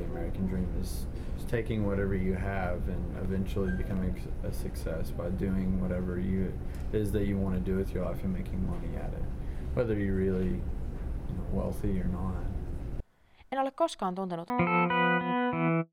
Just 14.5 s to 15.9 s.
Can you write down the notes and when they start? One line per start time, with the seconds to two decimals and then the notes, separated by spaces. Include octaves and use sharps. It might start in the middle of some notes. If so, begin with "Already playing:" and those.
Already playing: B3
14.59 F3
14.67 A4
14.90 B3 B4
15.21 B3
15.53 E3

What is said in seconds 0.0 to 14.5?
the American dream is, is taking whatever you have and eventually becoming a success by doing whatever you is that you want to do with your life and making money at it, whether you're really wealthy or not. En ole koskaan tuntenut